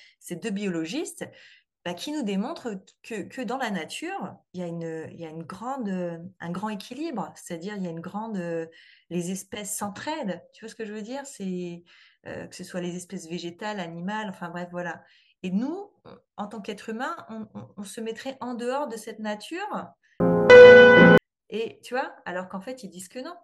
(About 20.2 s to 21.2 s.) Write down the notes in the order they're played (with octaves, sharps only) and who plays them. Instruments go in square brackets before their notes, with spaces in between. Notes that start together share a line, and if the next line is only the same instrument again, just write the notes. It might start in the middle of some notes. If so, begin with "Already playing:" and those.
Already playing: [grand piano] A#2 F3 G#3 C4
[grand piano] A#2 [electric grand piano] B4
[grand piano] F3 G#3 C4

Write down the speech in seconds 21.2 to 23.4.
Et tu vois, alors qu'en fait, ils disent que non.